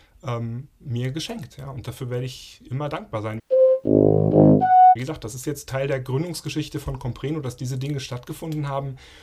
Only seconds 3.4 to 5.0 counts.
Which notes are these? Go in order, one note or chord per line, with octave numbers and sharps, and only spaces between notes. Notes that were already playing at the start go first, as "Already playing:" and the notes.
C5
G#1
G#1
F#5